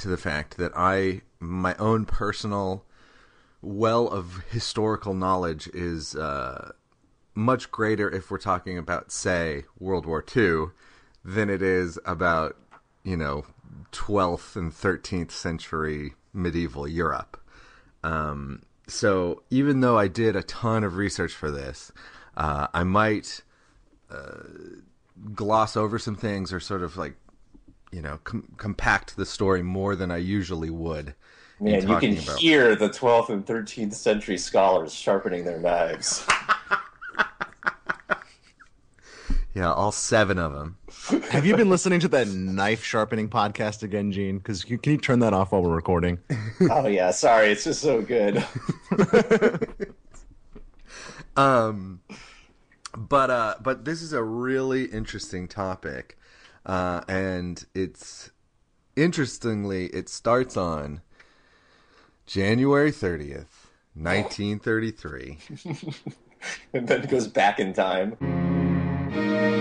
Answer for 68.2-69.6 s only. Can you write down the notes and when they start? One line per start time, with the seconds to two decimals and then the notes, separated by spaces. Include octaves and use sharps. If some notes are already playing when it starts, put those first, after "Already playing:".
Already playing: F2 C#3 F3
69.10 A#2 G#3 D#4 A#4 D#5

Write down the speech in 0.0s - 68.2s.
to the fact that I my own personal well of historical knowledge is uh, much greater if we're talking about say World War II than it is about you know 12th and 13th century medieval Europe. Um, so even though I did a ton of research for this, uh, I might gloss over some things or sort of like you know com- compact the story more than I usually would. in Man, you can about- hear the 12th and 13th century scholars sharpening their knives. yeah, all seven of them. Have you been listening to that knife sharpening podcast again, Gene? Because can you turn that off while we're recording? oh, yeah, sorry, it's just so good. Um, but uh, but this is a really interesting topic, uh, and it's interestingly it starts on January thirtieth, nineteen thirty three. and then goes back in time.